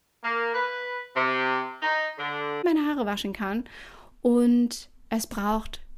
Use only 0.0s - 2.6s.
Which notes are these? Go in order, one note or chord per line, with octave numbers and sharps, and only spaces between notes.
A#3
B4
C3
D#4
D3